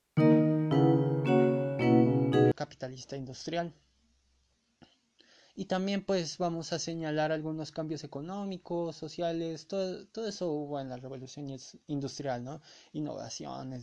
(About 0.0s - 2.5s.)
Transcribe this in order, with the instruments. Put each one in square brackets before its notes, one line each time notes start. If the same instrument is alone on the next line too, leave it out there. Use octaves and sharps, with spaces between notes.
[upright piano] D#3 [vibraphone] A#3 D#4 A#4 D#5
[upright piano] C#3 [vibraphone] E4 B4 F#5
[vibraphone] A#3 C#4 F#4 C#5 F#5
[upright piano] B2 [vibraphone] A#3 C#4 E4 B4 F#5
[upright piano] C#3
[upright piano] B2 [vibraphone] D#4 G#4 B4 F#5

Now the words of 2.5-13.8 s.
capitalista industrial. Y también pues vamos a señalar algunos cambios económicos, sociales, todo, todo eso hubo en la revolución industrial, ¿no? Innovaciones,